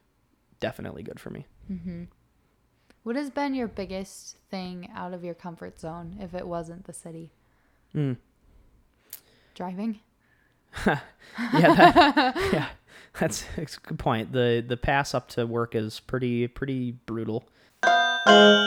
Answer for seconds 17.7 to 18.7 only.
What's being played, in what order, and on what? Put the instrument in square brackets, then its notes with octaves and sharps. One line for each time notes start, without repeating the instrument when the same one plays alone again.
[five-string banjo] B3 F5 [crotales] G6
[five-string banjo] E3 C5 F5 [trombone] G#3 [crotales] F6 G6 F#7